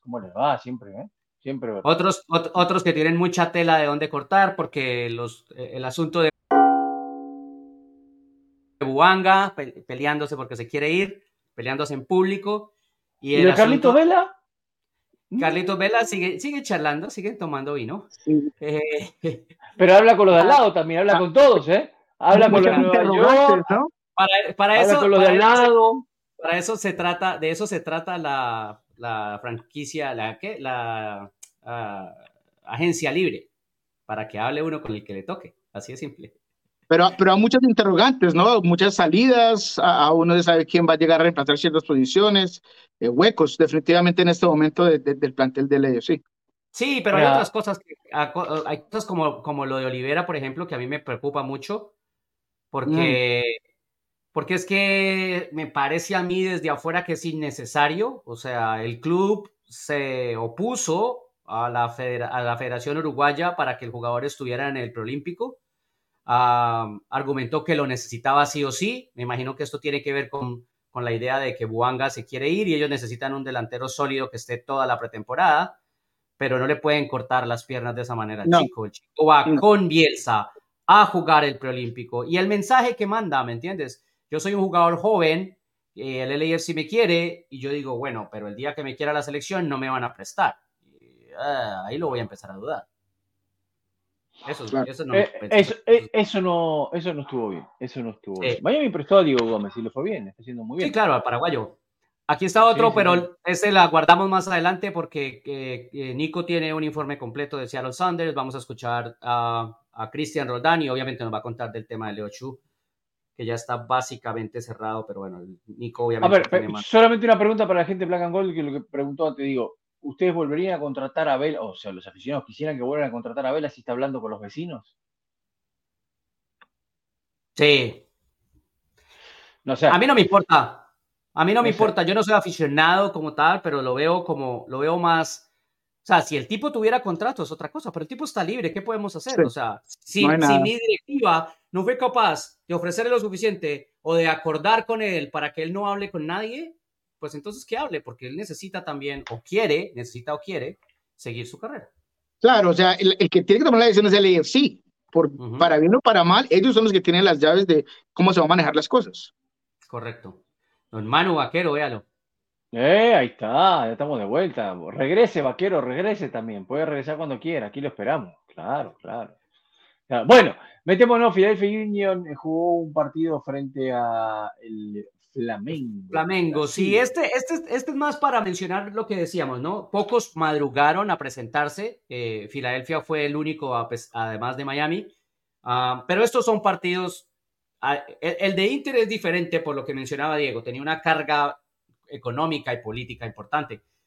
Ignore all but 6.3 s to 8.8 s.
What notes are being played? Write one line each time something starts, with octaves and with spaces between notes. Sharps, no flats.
C#4 F4 G#4 B4 F5 C6